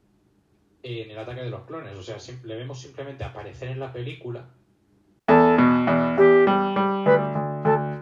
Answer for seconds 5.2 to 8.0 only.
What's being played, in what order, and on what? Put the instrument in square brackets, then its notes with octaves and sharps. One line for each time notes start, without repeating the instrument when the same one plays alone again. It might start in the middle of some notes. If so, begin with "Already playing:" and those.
[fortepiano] E2 [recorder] A4
[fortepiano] B2
E2
[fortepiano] E2 [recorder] G4
[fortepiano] G3
G3
[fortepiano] D2 [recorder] B4
[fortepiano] D2
[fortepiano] D2 [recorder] A4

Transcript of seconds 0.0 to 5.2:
en el ataque de los clones. O sea, le vemos simplemente aparecer en la película